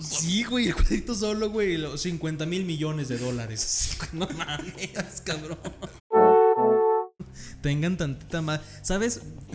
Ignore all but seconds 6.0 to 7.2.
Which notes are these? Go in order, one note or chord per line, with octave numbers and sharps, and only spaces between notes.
G#2 F#3 A3 F#4 A4
B2 A3 F#4 A4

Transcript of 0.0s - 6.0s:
Sí, güey, el cuadrito solo, güey, los 50 mil millones de dólares. No mames, cabrón.